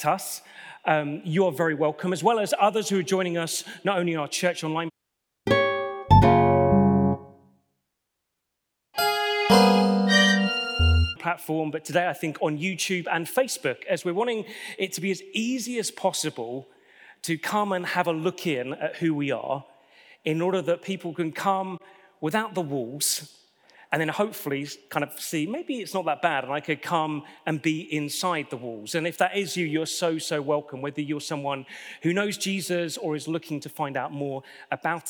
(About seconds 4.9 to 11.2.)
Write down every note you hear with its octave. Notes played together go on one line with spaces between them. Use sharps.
G4 C#5
G1 F#3 A#3 A5
F#2 C#3 A#3 F4
G3
G#4 F5
G3 A#3 B3 C5
D5 G6 A#6
F6
E2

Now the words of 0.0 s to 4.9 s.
us um, you're very welcome, as well as others who are joining us not only on our church online